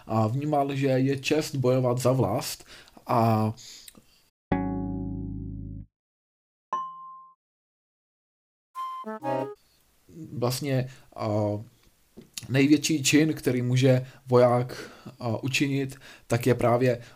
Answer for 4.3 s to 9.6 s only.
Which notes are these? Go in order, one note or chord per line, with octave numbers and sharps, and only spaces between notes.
G#1 F#3 C#4
C6
C6
A3
C3 C#4 D#4 G#5
G#4